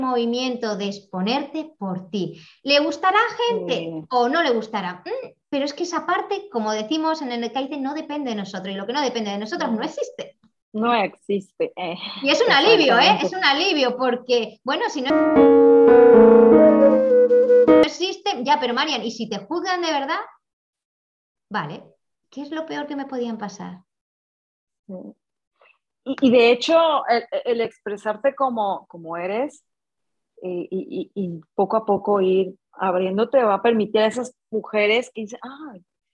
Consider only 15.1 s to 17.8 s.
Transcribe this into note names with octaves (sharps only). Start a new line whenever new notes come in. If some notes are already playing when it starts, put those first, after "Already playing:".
Already playing: D4 D#4 F4
C#4 A#4
B3
A3
D#4
D#5
D5
C#5
C5
B4
B4
C5
B4
D#4 B4